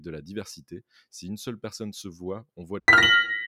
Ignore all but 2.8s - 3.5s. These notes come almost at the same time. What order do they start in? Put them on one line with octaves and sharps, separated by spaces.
B6 F6 A#6 F#7